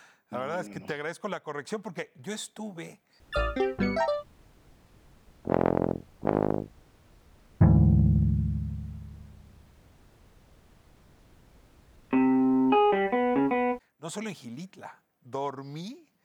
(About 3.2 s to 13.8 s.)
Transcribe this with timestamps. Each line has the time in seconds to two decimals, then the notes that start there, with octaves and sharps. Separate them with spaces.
3.33 A1 D5 D#6 F6 A6
3.56 C4 G4
3.79 G#1 G3 B3 C#7
3.96 E5 G5 A#5
4.08 D5
5.46 F1
6.24 G#1
7.61 D2 G#2 E3
12.13 C3
12.72 G#4
12.92 G3
13.12 B3
13.36 C#3
13.51 B3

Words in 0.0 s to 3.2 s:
La verdad es que te agradezco la corrección porque yo estuve